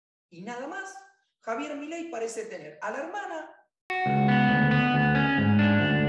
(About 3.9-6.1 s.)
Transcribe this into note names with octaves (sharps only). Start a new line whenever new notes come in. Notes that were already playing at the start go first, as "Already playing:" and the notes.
Already playing: F#4
C#2
B3
D2
B3
D2
C#4
G#2
D4
D2